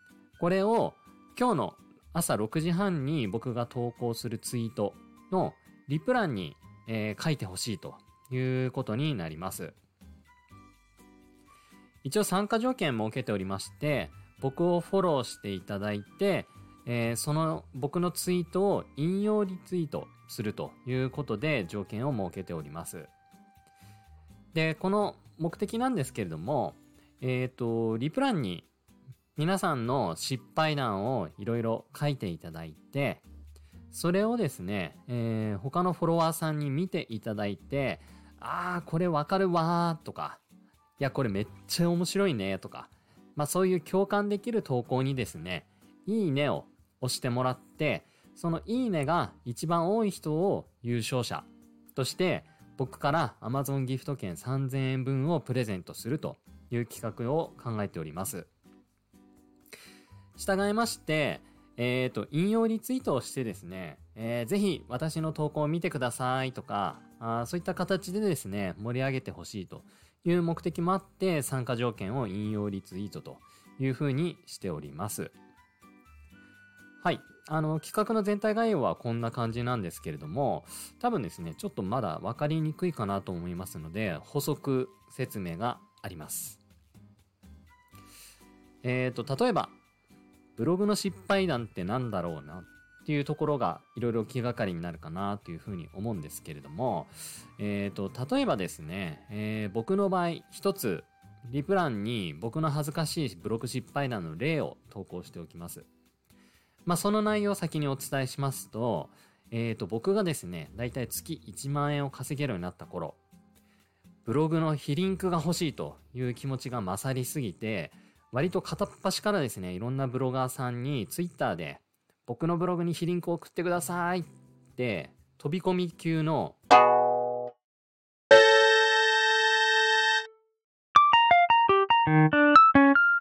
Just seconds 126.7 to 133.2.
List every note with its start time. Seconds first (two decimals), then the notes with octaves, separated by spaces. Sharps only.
126.71 B2 F#4 G#4
128.31 A4 C#5 A5 G6 A#6
130.96 D6
131.13 A#5
131.31 F5
131.50 A#5
131.69 G4
131.90 A#5
132.07 D#3
132.33 D4
132.56 E6
132.75 C#4
132.95 F6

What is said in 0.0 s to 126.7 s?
これを今日の 朝6時半に僕が投稿するツイート のリプランに、えー、書いてほしいということになります。一応参加条件設けておりまして、僕をフォローしていただいて、えー、その僕のツイートを引用リツイートするということで条件を設けております。で、この目的なんですけれども、えっ、ー、と、リプランに皆さんの失敗談をいろいろ書いていただいて、それをですね、えー、他のフォロワーさんに見ていただいて、ああ、これわかるわーとか、いや、これめっちゃ面白いねとか、まあそういう共感できる投稿にですね、いいねを押してもらって、そのいいねが一番多い人を優勝者として 僕から Amazon ギフト券3000円分をプレゼントすると いう企画を考えております。従いまして、えっ、ー、と、引用リツイートをしてですね、えー、ぜひ私の投稿を見てくださいとか、あそういった形でですね、盛り上げてほしいという目的もあって参加条件を引用リツイートというふうにしております。はい。あの、企画の全体概要はこんな感じなんですけれども、多分ですね、ちょっとまだわかりにくいかなと思いますので、補足説明があります。えっ、ー、と、例えば、ブログの失敗談って何だろうなっていうところがいろいろ気がかりになるかなというふうに思うんですけれども、えっ、ー、と、例えばですね、えー、僕の場合、一つ、リプランに僕の恥ずかしいブログ失敗談の例を投稿しておきます。まあ、その内容を先にお伝えしますと、えっ、ー、と、僕がですね、だいたい月1万円を稼げるようになった頃、ブログの非リンクが欲しいという気持ちが勝りすぎて、割と片っ端からですね、いろんなブロガーさんにツイッターで僕のブログに非リンクを送ってくださいって飛び込み級の